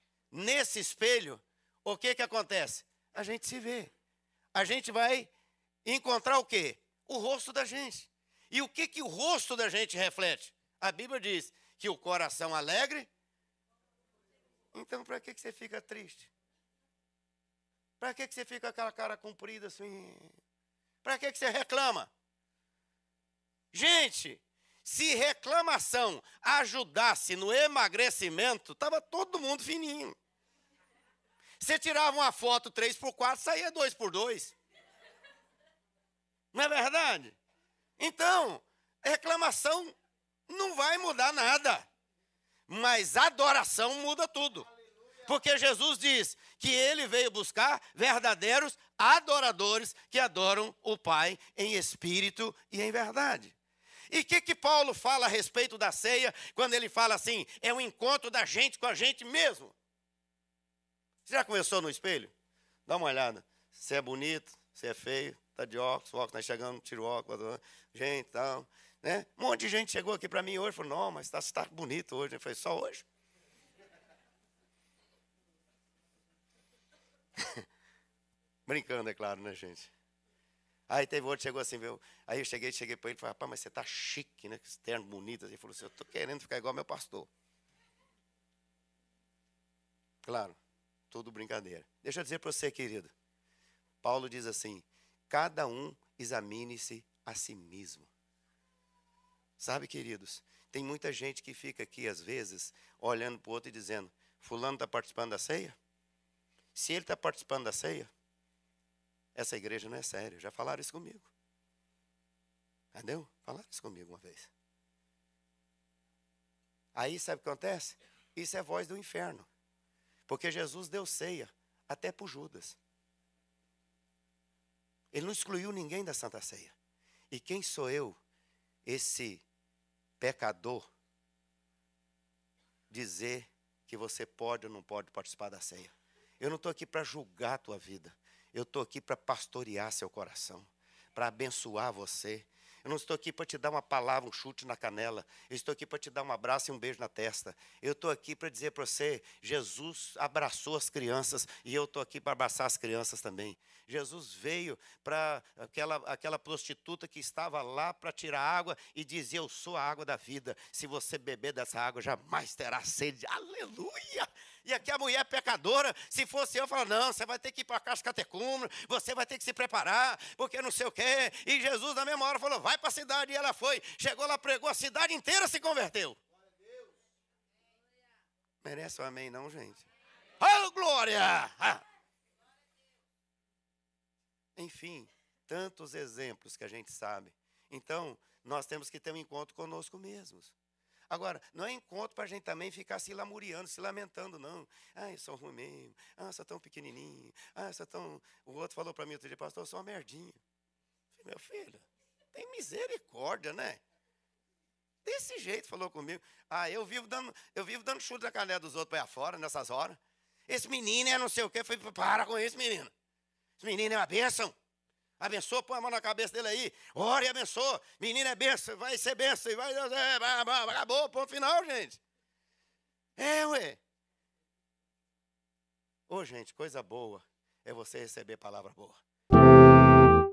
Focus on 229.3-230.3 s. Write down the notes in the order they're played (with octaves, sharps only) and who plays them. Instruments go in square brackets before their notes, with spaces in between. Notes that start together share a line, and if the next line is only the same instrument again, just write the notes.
[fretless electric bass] E2 E3 A3 [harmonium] C3 [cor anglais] G4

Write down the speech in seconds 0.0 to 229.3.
nesse espelho, o que que acontece? A gente se vê. A gente vai encontrar o quê? O rosto da gente. E o que que o rosto da gente reflete? A Bíblia diz que o coração alegre então, para que, que você fica triste? Para que, que você fica com aquela cara comprida assim? Para que, que você reclama? Gente, se reclamação ajudasse no emagrecimento, estava todo mundo fininho. Você tirava uma foto 3 por 4 saía 2 por 2 Não é verdade? Então, reclamação não vai mudar nada. Mas adoração muda tudo. Porque Jesus diz que ele veio buscar verdadeiros adoradores que adoram o Pai em espírito e em verdade. E o que, que Paulo fala a respeito da ceia, quando ele fala assim, é um encontro da gente com a gente mesmo? Você já começou no espelho? Dá uma olhada. Se é bonito, se é feio, está de óculos, óculos está chegando, tira o óculos, gente, tal. Né? Um monte de gente chegou aqui para mim hoje e falou: Não, mas está tá bonito hoje. Eu falei: Só hoje? Brincando, é claro, né, gente? Aí teve outro chegou assim, viu? Aí eu cheguei, cheguei para ele e falei: Rapaz, mas você está chique, né? Que terno bonito. Ele falou assim: Eu estou querendo ficar igual meu pastor. Claro, tudo brincadeira. Deixa eu dizer para você, querido. Paulo diz assim: Cada um examine-se a si mesmo. Sabe, queridos, tem muita gente que fica aqui, às vezes, olhando para o outro e dizendo: Fulano está participando da ceia? Se ele está participando da ceia, essa igreja não é séria. Já falaram isso comigo. Entendeu? Falaram isso comigo uma vez. Aí sabe o que acontece? Isso é voz do inferno. Porque Jesus deu ceia até para Judas. Ele não excluiu ninguém da Santa Ceia. E quem sou eu, esse pecador dizer que você pode ou não pode participar da ceia. Eu não estou aqui para julgar a tua vida. Eu estou aqui para pastorear seu coração, para abençoar você, eu não estou aqui para te dar uma palavra, um chute na canela. Eu estou aqui para te dar um abraço e um beijo na testa. Eu estou aqui para dizer para você: Jesus abraçou as crianças e eu estou aqui para abraçar as crianças também. Jesus veio para aquela, aquela prostituta que estava lá para tirar água e dizia: Eu sou a água da vida. Se você beber dessa água, jamais terá sede. Aleluia! E aqui a mulher pecadora, se fosse eu, fala: Não, você vai ter que ir para a casa catecúmeno, você vai ter que se preparar, porque não sei o quê. E Jesus, na mesma hora, falou: Vai para a cidade. E ela foi. Chegou lá, pregou, a cidade inteira se converteu. Merece um amém, não, gente? Oh, glória! Ah. Enfim, tantos exemplos que a gente sabe. Então, nós temos que ter um encontro conosco mesmos. Agora, não é encontro para a gente também ficar se lamuriando, se lamentando, não. Ah, eu sou ruim mesmo. Ah, eu sou tão pequenininho. Ah, eu sou tão... O outro falou para mim outro dia, pastor, eu sou uma merdinha. Falei, meu filho, tem misericórdia, né? Desse jeito falou comigo. Ah, eu vivo dando, eu vivo dando chute na canela dos outros para fora nessas horas. Esse menino é não sei o quê. Falei, para com isso, menino. Esse menino é uma bênção. Abençoa, põe a mão na cabeça dele aí. Ora e abençoa. Menino é bênção, vai ser bênção. Vai, é, acabou, ponto final, gente. É, ué. Ô, gente, coisa boa é você receber palavra boa.